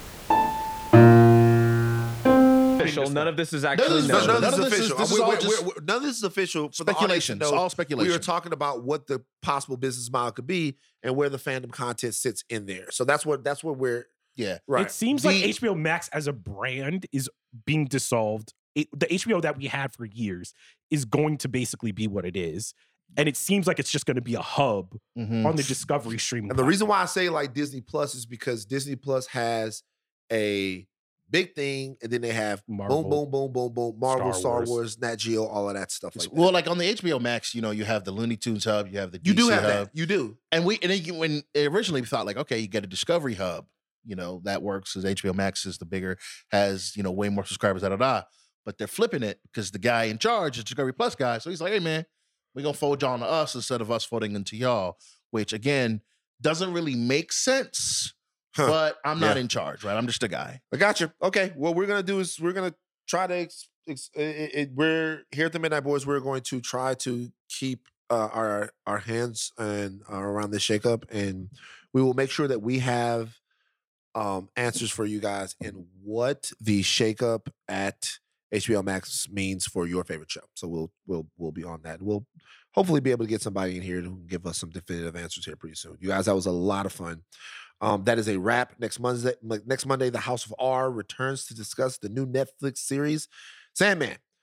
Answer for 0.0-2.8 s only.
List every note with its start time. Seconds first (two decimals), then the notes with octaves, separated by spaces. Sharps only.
0.30 A5
0.93 A#2
2.25 C4